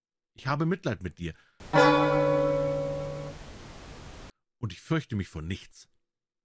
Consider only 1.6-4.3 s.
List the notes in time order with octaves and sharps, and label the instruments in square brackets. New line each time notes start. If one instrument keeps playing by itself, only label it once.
[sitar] D3 C#4 B4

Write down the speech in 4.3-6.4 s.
und ich fürchte mich vor nichts